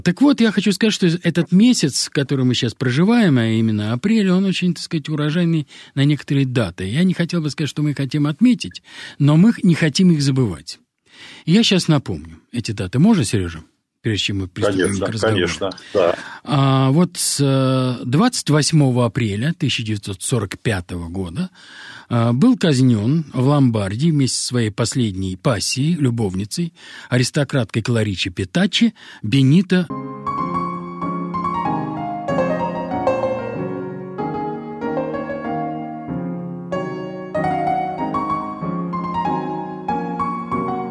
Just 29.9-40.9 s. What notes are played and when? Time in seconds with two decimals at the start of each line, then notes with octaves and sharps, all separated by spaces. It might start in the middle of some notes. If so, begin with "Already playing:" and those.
Already playing: C#3 G#3 C4 C6
30.27 C#6
30.38 F3 C4 C6
30.54 C#6
31.02 F3 G#3 C#4 C#6
31.34 C6
31.44 C#6
31.54 A#5
31.65 C3 D#3 G#3 G#5
31.97 F5
32.28 C3 F3 G#3 C4 C#5
32.38 C5
32.50 D#5
32.59 A#5
32.75 A#5
32.91 A#2 G#3 C#4 F#5
33.07 C5
33.23 C5
33.39 A#4
33.54 C#3 F#3 C#4
34.18 D#3 A#3 C#4 G#4
34.34 G#4
34.81 D#3 A#3 C#4 A#4
34.97 C5
35.14 C#5
35.30 C#5
35.44 D#3 A#3 C#4 F5
36.08 C#3 F3 C4
36.71 C3 D#3 F#3 C#5
37.35 D#3 F#3 C#4 D#5
37.44 F#5
37.51 F5
37.67 F#5
37.98 D#3 G#3 C4 A#5
38.14 C#6
38.30 C#6
38.61 F3 G#3 C#4
38.93 C6
39.04 C6
39.14 A#5
39.25 D#3 F#3 C4 G#5
39.88 F3 A#3 C#4 G#5
40.19 C#6
40.52 C3 F#3 A#3 C#6
40.68 F#5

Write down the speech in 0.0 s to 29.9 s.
Так вот, я хочу сказать, что этот месяц, который мы сейчас проживаем, а именно апрель, он очень, так сказать, урожайный на некоторые даты. Я не хотел бы сказать, что мы хотим отметить, но мы не хотим их забывать. Я сейчас напомню эти даты. Можно, Сережа? Прежде чем мы приступим конечно, к разговору. Конечно, да. А, вот с 28 э, апреля 1945 года а, был казнен в Ломбардии вместе со своей последней пассией, любовницей, аристократкой Кларичи Петачи Бенита